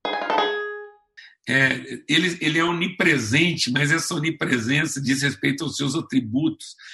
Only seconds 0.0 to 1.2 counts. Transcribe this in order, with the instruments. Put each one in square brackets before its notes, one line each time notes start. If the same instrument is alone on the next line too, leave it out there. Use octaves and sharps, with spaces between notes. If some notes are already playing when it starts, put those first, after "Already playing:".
[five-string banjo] G#4
G#5
F4
A4
G#4